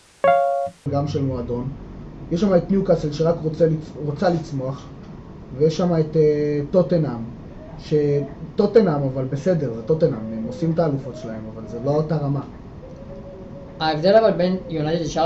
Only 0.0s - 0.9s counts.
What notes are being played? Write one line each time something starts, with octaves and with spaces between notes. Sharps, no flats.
C#5 F5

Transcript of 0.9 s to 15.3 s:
גם של מועדון. יש שם את ניוקאסל שרק רוצה. רוצה לצמוח, ויש שם את אה, טוטנאם, שטוטנאם אבל בסדר, זה טוטנאם, הם עושים את האלופות שלהם, אבל זה לא אותה רמה. ההבדל אבל בין יונייטד לשאר